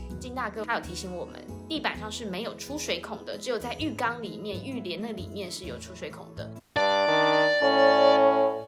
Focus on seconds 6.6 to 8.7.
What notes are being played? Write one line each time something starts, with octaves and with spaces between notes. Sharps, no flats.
G2 D4 D5
D#3
A2 C#4